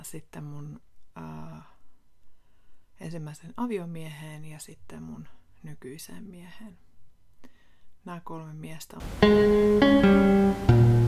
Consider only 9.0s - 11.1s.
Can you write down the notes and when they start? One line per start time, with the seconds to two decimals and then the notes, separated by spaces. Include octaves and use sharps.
9.23 G#3
9.82 C#4
10.03 G3
10.69 A#2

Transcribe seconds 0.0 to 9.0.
sitten mun uh, ensimmäisen aviomieheen ja sitten mun nykyiseen mieheen. Nämä kolme miestä